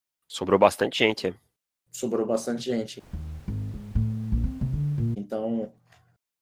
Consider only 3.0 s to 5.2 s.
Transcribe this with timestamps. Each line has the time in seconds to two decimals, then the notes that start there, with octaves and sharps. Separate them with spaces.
3.13 D#2
3.48 G#1
3.74 G#2
3.95 A2
4.32 A#1
4.44 C4
4.61 C3
4.73 D3
4.98 A#2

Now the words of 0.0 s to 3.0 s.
Sobrou bastante gente. É. Sobrou bastante gente.